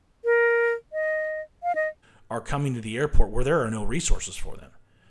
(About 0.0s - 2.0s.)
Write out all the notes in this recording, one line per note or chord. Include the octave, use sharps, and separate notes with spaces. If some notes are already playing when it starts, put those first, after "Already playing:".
A#4
D#5
F5
D#5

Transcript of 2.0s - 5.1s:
are coming to the airport where there are no resources for them.